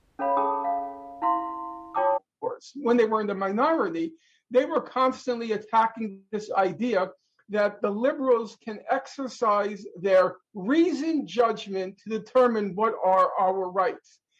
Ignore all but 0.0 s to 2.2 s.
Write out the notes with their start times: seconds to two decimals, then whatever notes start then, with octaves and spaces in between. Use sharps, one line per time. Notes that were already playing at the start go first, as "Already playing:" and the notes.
0.19 C#4 A4 C#5 F5 B5
0.37 C#4 G#4 A5 D#6
0.64 F5
1.22 E4 F5 C6
1.95 F4 C#5 G5 A5 D6 D#6